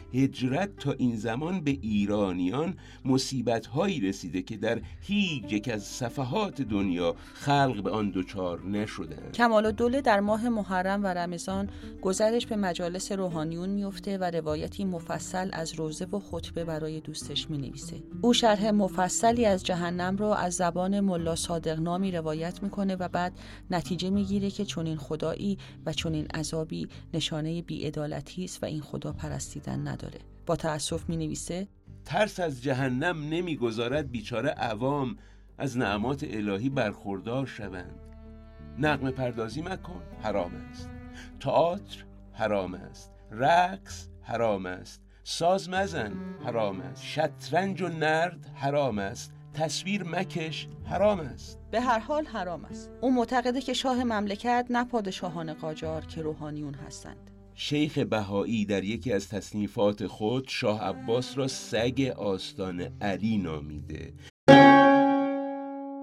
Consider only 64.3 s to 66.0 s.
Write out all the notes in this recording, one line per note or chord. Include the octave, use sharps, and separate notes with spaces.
C#4 C#5 G5